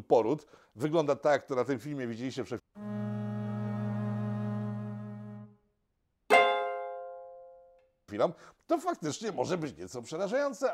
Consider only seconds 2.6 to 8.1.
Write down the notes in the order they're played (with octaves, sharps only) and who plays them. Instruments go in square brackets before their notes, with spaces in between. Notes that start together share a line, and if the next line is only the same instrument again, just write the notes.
[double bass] A#2 G#3
[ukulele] G#4 C5 F5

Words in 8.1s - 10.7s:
chwilą, to faktycznie może być nieco przerażające,